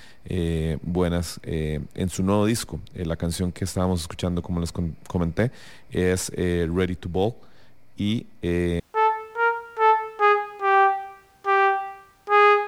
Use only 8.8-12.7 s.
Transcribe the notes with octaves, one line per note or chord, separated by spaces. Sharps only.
A4
A#4
A4
G#4
G4
G4
G#4